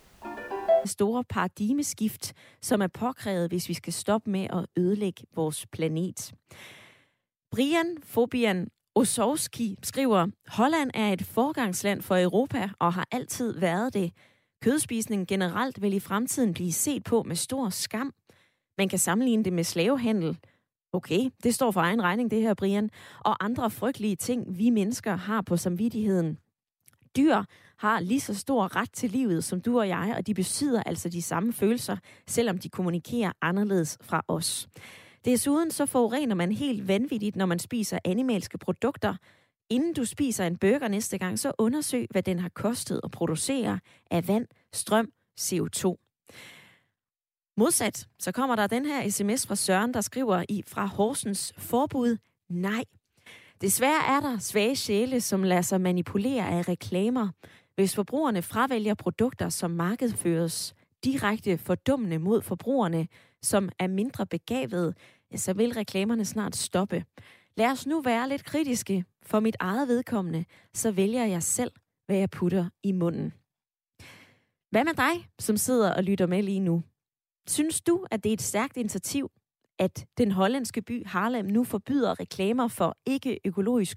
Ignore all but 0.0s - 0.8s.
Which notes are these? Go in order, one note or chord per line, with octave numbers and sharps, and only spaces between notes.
D4 F4 D5 A#5
A#4 B4 D5
D#4 F#4 G4 B5
C5 E5 F#5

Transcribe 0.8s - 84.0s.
store paradigmeskift, som er påkrævet, hvis vi skal stoppe med at ødelægge vores planet. Brian Fobian Osowski skriver, Holland er et forgangsland for Europa og har altid været det. Kødspisning generelt vil i fremtiden blive set på med stor skam. Man kan sammenligne det med slavehandel. Okay, det står for egen regning, det her, Brian. Og andre frygtelige ting, vi mennesker har på samvittigheden. Dyr har lige så stor ret til livet som du og jeg, og de besidder altså de samme følelser, selvom de kommunikerer anderledes fra os. Desuden så forurener man helt vanvittigt, når man spiser animalske produkter, Inden du spiser en burger næste gang, så undersøg, hvad den har kostet at producere af vand, strøm, CO2. Modsat, så kommer der den her sms fra Søren, der skriver i fra Horsens forbud nej. Desværre er der svage sjæle, som lader sig manipulere af reklamer. Hvis forbrugerne fravælger produkter, som markedsføres direkte fordummende mod forbrugerne, som er mindre begavede, så vil reklamerne snart stoppe. Lad os nu være lidt kritiske. For mit eget vedkommende, så vælger jeg selv, hvad jeg putter i munden. Hvad med dig, som sidder og lytter med lige nu? Synes du, at det er et stærkt initiativ, at den hollandske by Harlem nu forbyder reklamer for ikke-økologisk